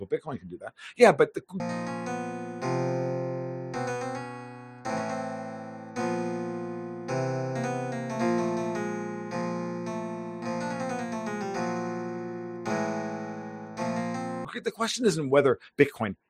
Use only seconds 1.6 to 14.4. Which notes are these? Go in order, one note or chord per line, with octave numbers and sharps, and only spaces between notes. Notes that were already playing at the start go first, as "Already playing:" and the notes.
Already playing: A#2 F3
D#4
C#4
B3
C3 F3
B2 C4
B3
C4
C#4
A2 E3 C4
C#4
C4
A#2 F3 B3
C3 E3
A#3
B3
A#3
A3
A#2 F3 A#3
A3
A3
G#3
A#2 F3
A3
A#2 F3
D4
C#4
C4
B3
A#3
A3
G#3
G3
A#2 F3 F#3
A2 E3 G#3
A#2 F3 A3
A#3
C4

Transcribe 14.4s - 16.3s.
the question isn't whether Bitcoin